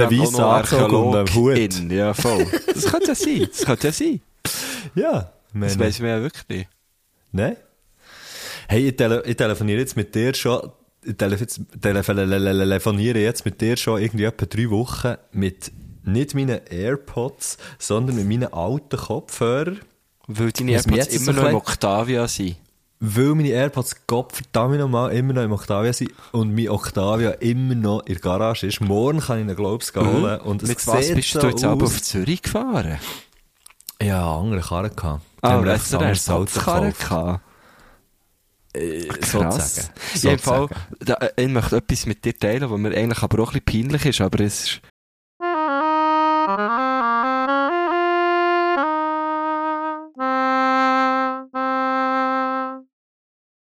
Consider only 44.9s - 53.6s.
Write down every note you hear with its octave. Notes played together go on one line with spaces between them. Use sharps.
F4
D#4
C#4
D#4
G3
G#3
A#3
C4
A#3
C4
C#4
F4
D#4
F4
C#4
D#4
C4
C4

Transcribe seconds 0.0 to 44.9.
weißen Anzug und einem Hut. Archäologin. Ja, voll. Das könnte ja sein, das könnte ja sein. Ja, Das meine, weiss man ja wirklich nicht. Nein. Hey, ich, tele ich telefoniere jetzt mit dir schon, telefoniere jetzt mit dir schon irgendwie etwa drei Wochen mit nicht meinen AirPods, sondern mit meinen alten Kopfhörern. Weil deine AirPods jetzt immer noch im Octavia sind. Weil meine AirPods Gott verdammt nochmal immer noch im Octavia sind und mein Octavia immer noch in der Garage ist. Morgen kann ich ihn, glaub ich, holen. Und es Mit was bist so du jetzt aber auf Zürich gefahren? Ja, andere Karren gehabt. Ah, haben mir hast du einfach eine ein anderes Auto Ersatzkarre gekauft. gehabt? Äh, Krass. Sozusagen. Fall, Sozusagen. da, äh, ich möchte etwas mit dir teilen, was mir eigentlich aber auch ein bisschen peinlich ist, aber es ist